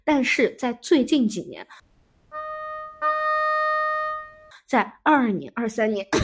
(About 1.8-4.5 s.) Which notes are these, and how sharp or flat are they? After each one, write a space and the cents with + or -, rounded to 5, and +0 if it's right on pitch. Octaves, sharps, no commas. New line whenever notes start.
D#5 -10
D#5 -15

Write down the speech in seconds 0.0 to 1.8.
但是在最近几年，